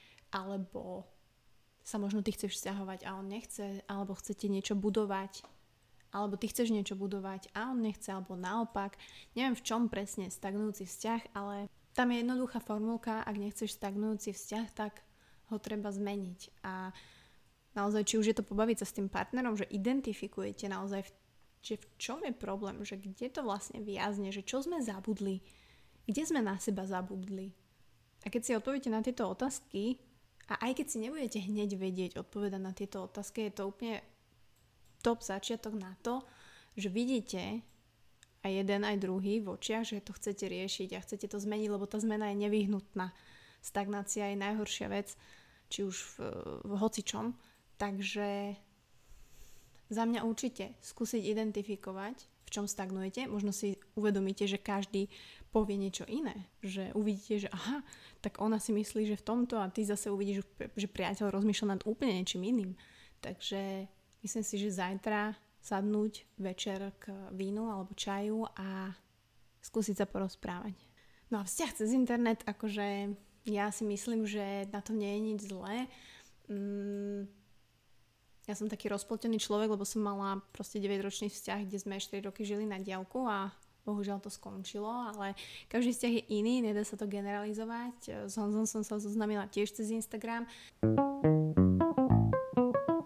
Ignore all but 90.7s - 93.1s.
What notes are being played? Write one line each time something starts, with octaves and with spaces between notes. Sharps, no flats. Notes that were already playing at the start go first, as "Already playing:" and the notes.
A2
C#4
D#3
F#2
E4
C4
A1
C5
B3
C#5
E4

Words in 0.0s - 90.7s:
alebo sa možno ty chceš vzťahovať a on nechce, alebo chcete niečo budovať alebo ty chceš niečo budovať a on nechce, alebo naopak. Neviem v čom presne stagnujúci vzťah, ale tam je jednoduchá formulka, ak nechceš stagnujúci vzťah, tak ho treba zmeniť. A naozaj, či už je to pobaviť sa s tým partnerom, že identifikujete naozaj, že v čom je problém, že kde to vlastne viazne, že čo sme zabudli, kde sme na seba zabudli. A keď si odpoviete na tieto otázky, a aj keď si nebudete hneď vedieť odpovedať na tieto otázky, je to úplne top začiatok na to, že vidíte aj jeden, aj druhý v očiach, že to chcete riešiť a chcete to zmeniť, lebo tá zmena je nevyhnutná. Stagnácia je najhoršia vec, či už v, v hocičom. Takže za mňa určite skúsiť identifikovať, v čom stagnujete. Možno si uvedomíte, že každý povie niečo iné. Že uvidíte, že aha, tak ona si myslí, že v tomto a ty zase uvidíš, že priateľ rozmýšľa nad úplne niečím iným. Takže Myslím si, že zajtra sadnúť večer k vínu alebo čaju a skúsiť sa porozprávať. No a vzťah cez internet, akože ja si myslím, že na to nie je nič zlé. Mm, ja som taký rozplotený človek, lebo som mala proste 9-ročný vzťah, kde sme 4 roky žili na diálku a bohužiaľ to skončilo, ale každý vzťah je iný, nedá sa to generalizovať. S Honzom som sa zoznamila tiež cez Instagram.